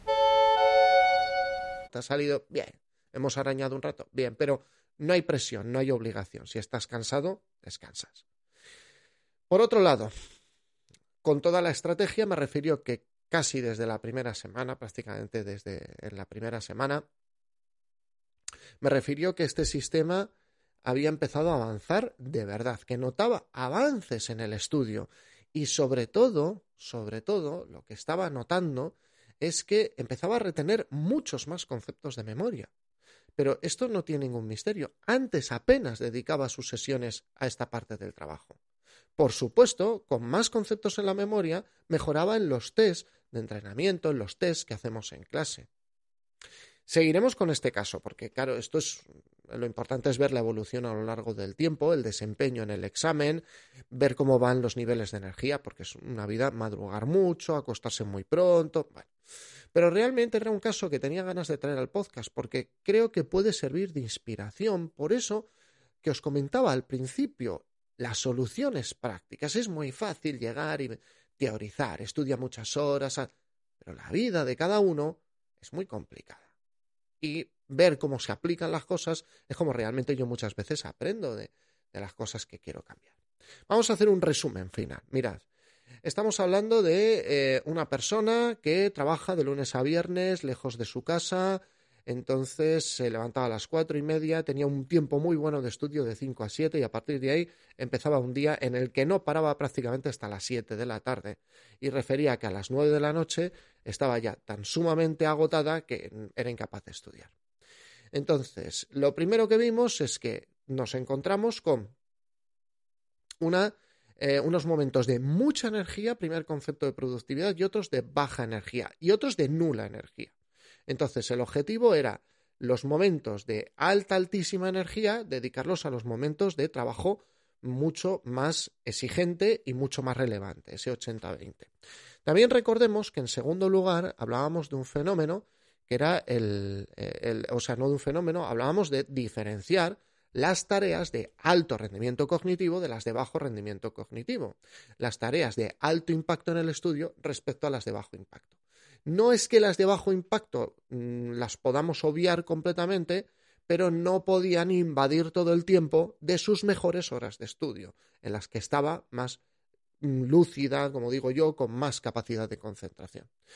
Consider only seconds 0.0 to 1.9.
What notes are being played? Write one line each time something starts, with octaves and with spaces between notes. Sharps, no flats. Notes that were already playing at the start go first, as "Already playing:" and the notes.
A4 C#5
F#5